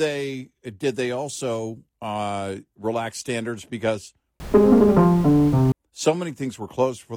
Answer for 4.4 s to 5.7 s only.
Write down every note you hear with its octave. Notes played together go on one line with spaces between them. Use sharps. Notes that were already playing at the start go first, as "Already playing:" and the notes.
G#3
C4
A#3
G#3
G3
F3
D3
C3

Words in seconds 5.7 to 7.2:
so many things were closed for